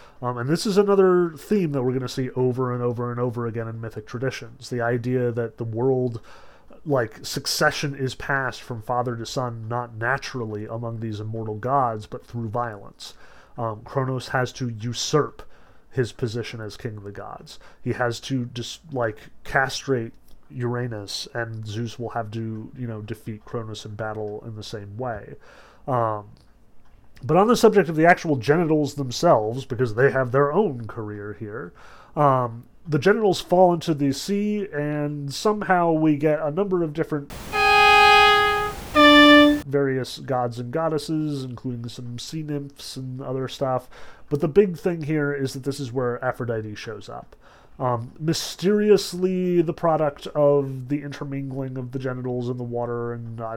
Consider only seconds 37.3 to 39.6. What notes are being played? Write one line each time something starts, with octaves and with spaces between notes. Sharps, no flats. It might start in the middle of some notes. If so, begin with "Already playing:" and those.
G#4 G5 G#5
D4 D5 A6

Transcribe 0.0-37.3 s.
Um, and this is another theme that we're going to see over and over and over again in mythic traditions. The idea that the world, like succession, is passed from father to son, not naturally among these immortal gods, but through violence. Um, Kronos has to usurp his position as king of the gods. He has to just like castrate Uranus, and Zeus will have to you know defeat Cronus in battle in the same way. Um, but on the subject of the actual genitals themselves, because they have their own career here, um, the generals fall into the sea, and somehow we get a number of different